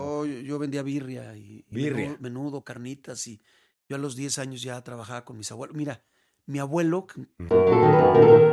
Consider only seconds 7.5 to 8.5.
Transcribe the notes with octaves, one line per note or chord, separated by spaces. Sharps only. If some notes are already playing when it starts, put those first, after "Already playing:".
F#2 A#4
F#3
A4
D#3
B4
F#2
D#3 A#4
A4
D#3 A#4